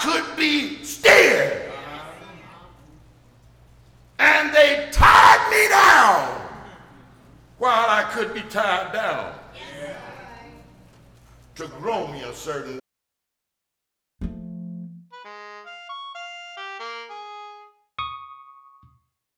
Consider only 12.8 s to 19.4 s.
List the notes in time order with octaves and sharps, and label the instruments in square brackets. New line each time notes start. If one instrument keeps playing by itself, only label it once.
[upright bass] F3 A3
[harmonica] B4
G#3
F5
C#6
F5
G4
A#3
G#4
[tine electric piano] C#6 D#6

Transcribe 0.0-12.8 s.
could be steered. And they tied me down while I could be tied down to grow me a certain